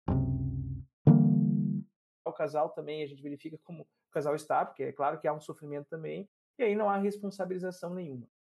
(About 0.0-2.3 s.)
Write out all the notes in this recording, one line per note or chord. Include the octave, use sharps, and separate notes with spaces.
F#1 C#2 C3
D3 E3 G3 A#3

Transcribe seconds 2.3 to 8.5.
O casal também, a gente verifica como o casal está, porque é claro que há um sofrimento também, e aí não há responsabilização nenhuma.